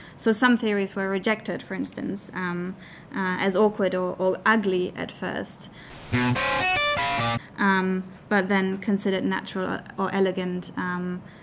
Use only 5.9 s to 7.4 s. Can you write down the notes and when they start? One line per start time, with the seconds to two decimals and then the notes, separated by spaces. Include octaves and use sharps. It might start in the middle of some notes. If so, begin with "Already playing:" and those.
6.13 B2
6.36 C#4 C5
6.60 F#4
6.76 D5
6.97 F5 B5
7.18 A#2 D5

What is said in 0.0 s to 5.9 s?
So some theories were rejected, for instance, um, uh, as awkward or, or, ugly at first,